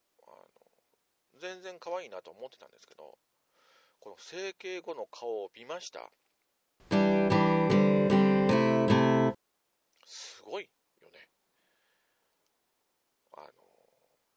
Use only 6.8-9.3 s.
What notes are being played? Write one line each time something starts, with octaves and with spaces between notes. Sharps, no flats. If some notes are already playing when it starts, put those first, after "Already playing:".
E3 G3 D4 G4
E3 G3 D4 G4
D3 G3 C4
D3 G3 C4
C3 A3 E4
C3 A3 E4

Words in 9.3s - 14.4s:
すごいよね。あの、